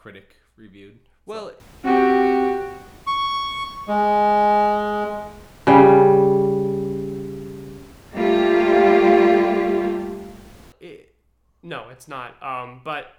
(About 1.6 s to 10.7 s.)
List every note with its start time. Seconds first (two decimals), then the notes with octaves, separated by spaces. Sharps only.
1.84 C4 F#4 G4
3.07 C#6
3.88 G#3
5.67 C#3 G3
8.14 G3 A3 A#3 F4 G4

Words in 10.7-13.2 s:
it, no, it's not. Um, but